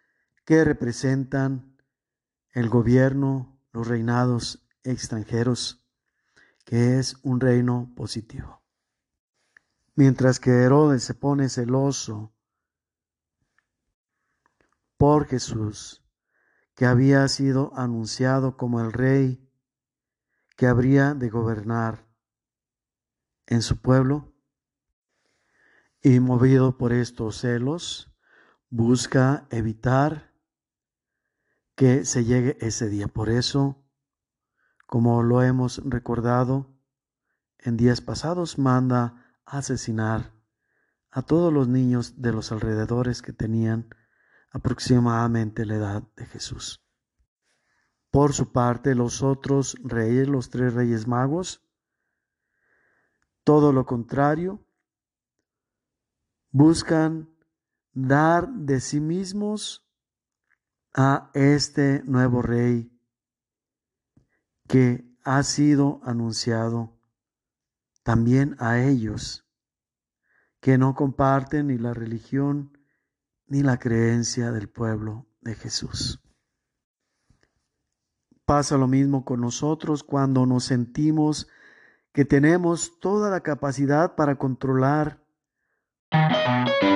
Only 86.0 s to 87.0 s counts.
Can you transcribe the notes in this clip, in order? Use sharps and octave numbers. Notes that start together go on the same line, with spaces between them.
D#3
E2 D#5
B2
C#5
D4 B4